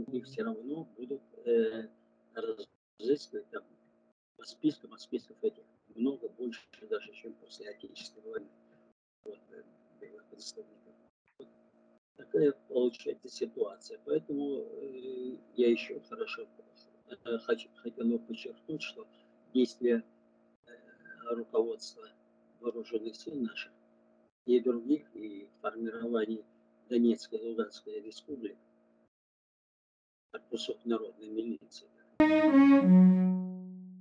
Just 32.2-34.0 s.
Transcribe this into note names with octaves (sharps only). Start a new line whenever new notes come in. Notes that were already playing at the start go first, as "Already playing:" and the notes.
Already playing: D#4
C#4
F#3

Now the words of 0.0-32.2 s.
их все равно будут э, разыскивать там по спискам, а списков этих много больше даже, чем после Отечественной войны. Вот, э. Такая получается ситуация. Поэтому э, я еще хорошо э, хочу, хотел подчеркнуть, что действия э, руководства вооруженных сил наших и других, и формирований Донецкой и Луганской республик, корпусов народной милиции, так